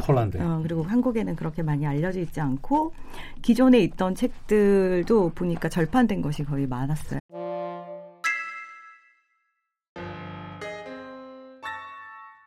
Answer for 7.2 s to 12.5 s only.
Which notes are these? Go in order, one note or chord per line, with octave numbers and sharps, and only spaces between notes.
F3 D5
E6 G#6 B6 C7 E7
G1 F3
G#4 D#5
C4
A5 C#6 E6 A6 A#6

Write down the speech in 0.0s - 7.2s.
폴란드. 어, 그리고 한국에는 그렇게 많이 알려져 있지 않고 기존에 있던 책들도 보니까 절판된 것이 거의 많았어요.